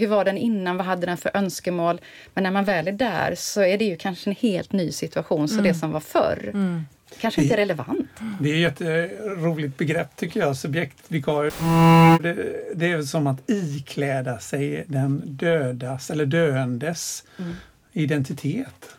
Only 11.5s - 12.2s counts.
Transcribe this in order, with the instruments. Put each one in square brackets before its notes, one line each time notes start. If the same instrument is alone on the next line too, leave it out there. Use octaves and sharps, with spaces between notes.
[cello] E3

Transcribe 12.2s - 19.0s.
Det, det är som att ikläda sig den dödas eller döendes mm. identitet.